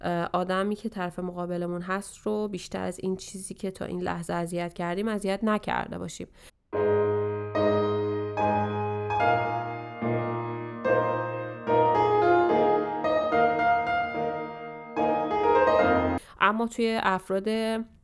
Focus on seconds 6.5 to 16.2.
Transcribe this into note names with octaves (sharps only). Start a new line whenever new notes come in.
G#2 G#3 D#4
G#2 G#3 D#4 D#5
G#2 G#3 D#4 G#5
G#5
A#2 A#3 D#4 F5
A#2 A#3 D#4
A#2 A#3 D#4 C5
A#2 A#3 D#4 A#4
G#4
F4
D#3 A#3 D#4 G#4
D#5
D#3 A#3 D#4 F5
F5
F5
D#3 A#3 D#4
D#3 A#3 D#4 G#5
G#4
A#4
C5
D#5
F2 D#3 A#3 F5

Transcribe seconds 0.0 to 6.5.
آدمی که طرف مقابلمون هست رو بیشتر از این چیزی که تا این لحظه اذیت کردیم اذیت نکرده باشیم.